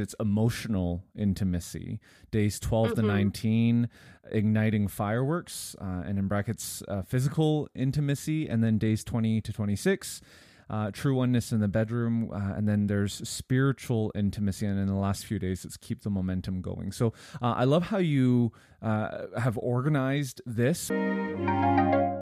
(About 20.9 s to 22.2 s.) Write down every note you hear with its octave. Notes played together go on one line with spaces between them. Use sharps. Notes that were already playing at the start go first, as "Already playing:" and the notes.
Already playing: G3 C4 D#4 A#4
G2 G3 C#4 F4
G5 A#5
F5 G#5
D#5 G5
C#5 F5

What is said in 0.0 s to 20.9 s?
it's emotional intimacy. Days 12 to 19, igniting fireworks. Uh, and in brackets, uh, physical intimacy. And then days 20 to 26, uh, true oneness in the bedroom, uh, and then there's spiritual intimacy, and in the last few days, it's keep the momentum going. So uh, I love how you uh, have organized this,